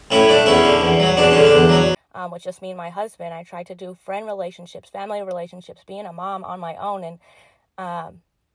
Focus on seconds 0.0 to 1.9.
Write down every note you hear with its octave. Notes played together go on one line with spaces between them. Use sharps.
A2 C#4 E4
A3 D4
E2 C#4 E4
D3
E2
F#3
E2 D4
D3 C#4
D4
E2
F#3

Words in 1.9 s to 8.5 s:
um, just me and my husband. I tried to do friend relationships, family relationships, being a mom on my own, and um,